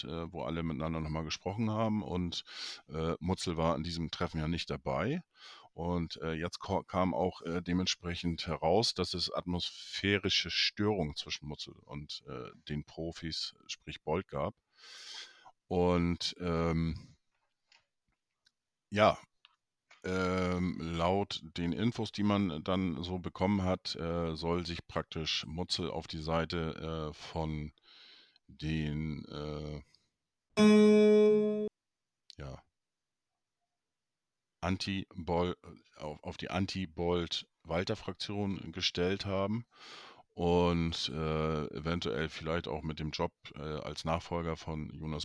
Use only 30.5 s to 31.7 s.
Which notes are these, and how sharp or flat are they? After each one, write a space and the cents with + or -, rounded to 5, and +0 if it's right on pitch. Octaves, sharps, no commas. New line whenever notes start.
G#3 +30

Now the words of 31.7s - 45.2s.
ja, Anti-Boll, auf, auf die Anti-Bolt-Walter-Fraktion gestellt haben und äh, eventuell vielleicht auch mit dem Job äh, als Nachfolger von Jonas